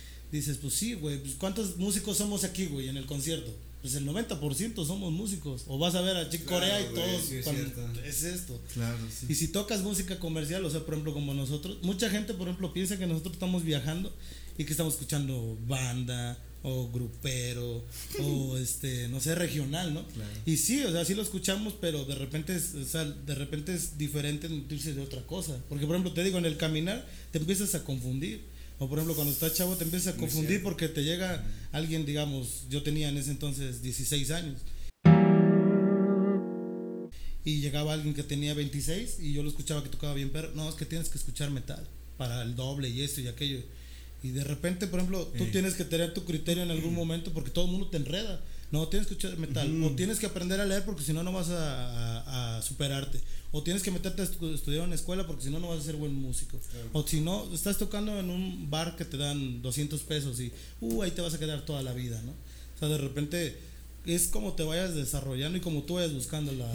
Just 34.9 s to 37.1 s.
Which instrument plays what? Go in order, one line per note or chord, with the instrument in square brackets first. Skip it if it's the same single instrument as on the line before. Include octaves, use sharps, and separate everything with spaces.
[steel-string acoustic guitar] E3 F#3 A#3 [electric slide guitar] G3